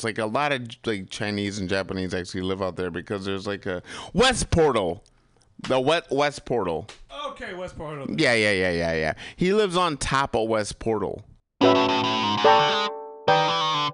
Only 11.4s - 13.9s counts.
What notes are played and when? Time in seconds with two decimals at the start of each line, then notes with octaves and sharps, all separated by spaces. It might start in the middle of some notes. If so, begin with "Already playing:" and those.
11.61 A2 C#4 F#4 B4 E5
11.75 A2
11.89 A2
12.04 A2
12.23 G#2
12.37 G#2
12.44 A2 A4 D5 G5 A#5 C#6
12.59 D3
12.69 G3
12.72 G#3
13.28 D#3 B4 D5 G5
13.48 E3
13.61 D#3
13.74 D3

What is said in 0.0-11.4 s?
Like a lot of like chinese and japanese actually live out there because there's like a west portal. The west west portal. Okay, West Portal. yeah yeah yeah yeah yeah. He lives on top of west portal.